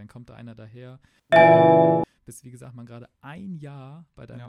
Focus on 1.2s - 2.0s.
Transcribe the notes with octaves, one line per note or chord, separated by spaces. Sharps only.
A#2 C#3 E3 E5 G#5